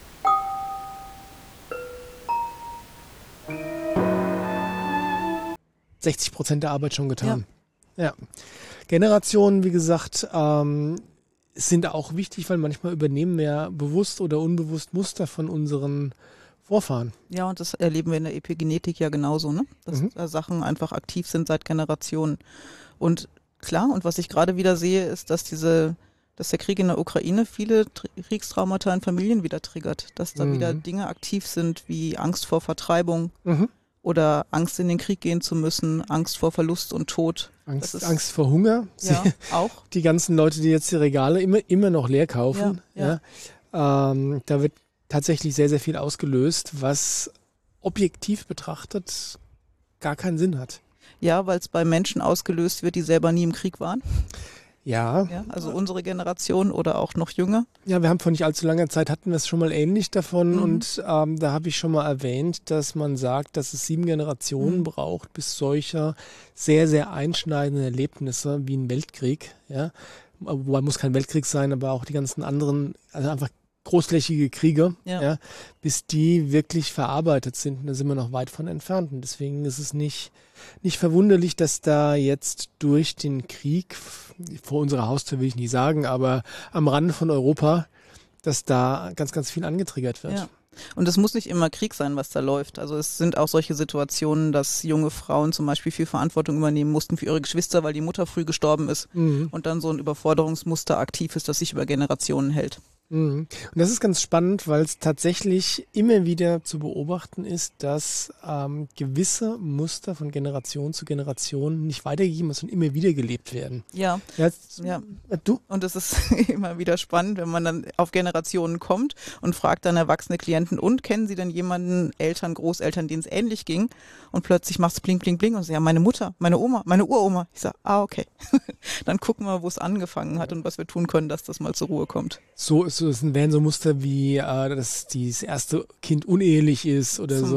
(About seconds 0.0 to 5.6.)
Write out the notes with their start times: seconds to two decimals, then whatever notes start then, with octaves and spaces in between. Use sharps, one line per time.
0.25 G5 D#6
1.71 B4
2.29 A#5
3.48 D#3 E4 D#5 D7 D#7
3.96 F#2 A2 F#3 B4
4.45 A5
4.85 D4
5.18 E4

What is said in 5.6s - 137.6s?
60 Prozent der Arbeit schon getan. Ja. ja. Generationen, wie gesagt, ähm, sind auch wichtig, weil manchmal übernehmen wir bewusst oder unbewusst Muster von unseren Vorfahren. Ja, und das erleben wir in der Epigenetik ja genauso, ne? Dass mhm. da Sachen einfach aktiv sind seit Generationen. Und klar. Und was ich gerade wieder sehe, ist, dass diese, dass der Krieg in der Ukraine viele Kriegstraumata in Familien wieder triggert, dass da mhm. wieder Dinge aktiv sind wie Angst vor Vertreibung. Mhm. Oder Angst in den Krieg gehen zu müssen, Angst vor Verlust und Tod. Angst, Angst vor Hunger. Ja, auch. Die ganzen Leute, die jetzt die Regale immer, immer noch leer kaufen. Ja, ja. Ähm, da wird tatsächlich sehr, sehr viel ausgelöst, was objektiv betrachtet gar keinen Sinn hat. Ja, weil es bei Menschen ausgelöst wird, die selber nie im Krieg waren. Ja. ja. Also unsere Generation oder auch noch jünger. Ja, wir haben vor nicht allzu langer Zeit hatten wir es schon mal ähnlich davon mhm. und ähm, da habe ich schon mal erwähnt, dass man sagt, dass es sieben Generationen mhm. braucht, bis solcher sehr, sehr einschneidende Erlebnisse wie ein Weltkrieg, ja, wobei muss kein Weltkrieg sein, aber auch die ganzen anderen, also einfach großflächige Kriege, ja. ja. bis die wirklich verarbeitet sind. Und da sind wir noch weit von entfernt. Und deswegen ist es nicht, nicht verwunderlich, dass da jetzt durch den Krieg, vor unserer Haustür will ich nicht sagen, aber am Rande von Europa, dass da ganz, ganz viel angetriggert wird. Ja. Und es muss nicht immer Krieg sein, was da läuft. Also es sind auch solche Situationen, dass junge Frauen zum Beispiel viel Verantwortung übernehmen mussten für ihre Geschwister, weil die Mutter früh gestorben ist mhm. und dann so ein Überforderungsmuster aktiv ist, das sich über Generationen hält. Mhm. Und das ist ganz spannend, weil es tatsächlich immer wieder zu beobachten ist, dass ähm, gewisse Muster von Generation zu Generation nicht weitergegeben, sondern immer wieder gelebt werden. Ja. Jetzt, ja. Äh, du? Und es ist immer wieder spannend, wenn man dann auf Generationen kommt und fragt dann erwachsene Klienten, und kennen Sie denn jemanden, Eltern, Großeltern, denen es ähnlich ging? Und plötzlich macht es bling, bling, bling und sie, ja, meine Mutter, meine Oma, meine Uroma. Ich sage, ah, okay. dann gucken wir, wo es angefangen hat und was wir tun können, dass das mal zur Ruhe kommt. So ist so, es wären so Muster wie, äh, dass das erste Kind unehelich ist oder Zum so.